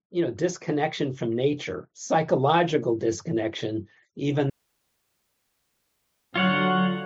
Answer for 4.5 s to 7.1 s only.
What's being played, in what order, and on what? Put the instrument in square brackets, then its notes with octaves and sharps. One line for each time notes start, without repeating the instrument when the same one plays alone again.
[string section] D3 F#3 [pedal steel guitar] F4 C#5 F#5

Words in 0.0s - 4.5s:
you know, disconnection from nature, psychological disconnection, even